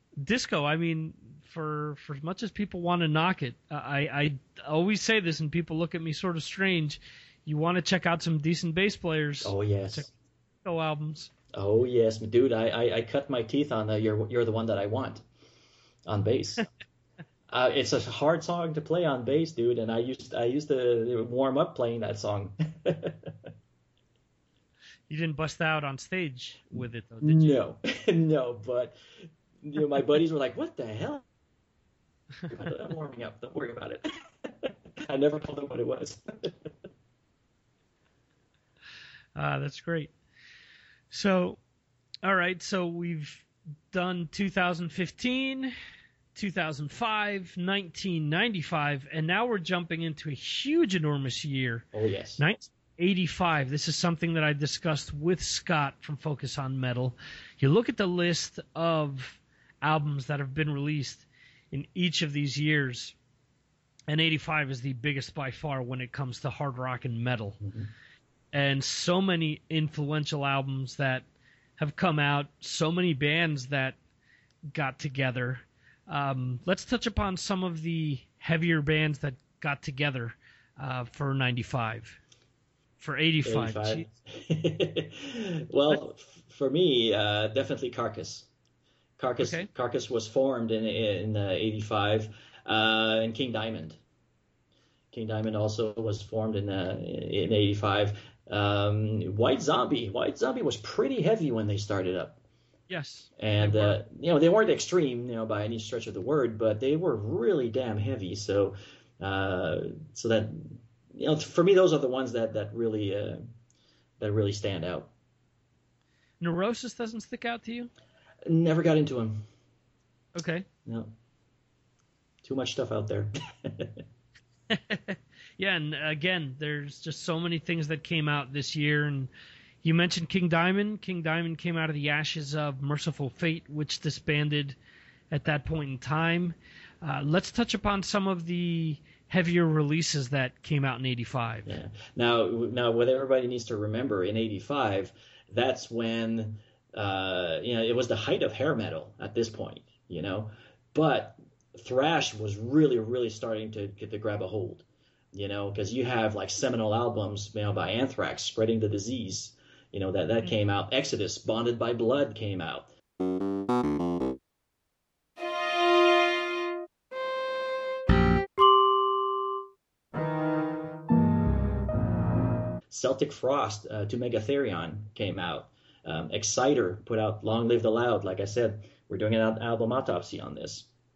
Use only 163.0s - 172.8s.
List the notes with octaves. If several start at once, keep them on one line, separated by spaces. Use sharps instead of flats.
F#2
G2
B2
D2
F2
C2
F4 D#5
C5
A#1 F#2 G4
G4 C6 D6 F#7
D#3 E3
G2 B2 E3 G#3 A#3 A5
C2
G#1 F2 A#2 D#5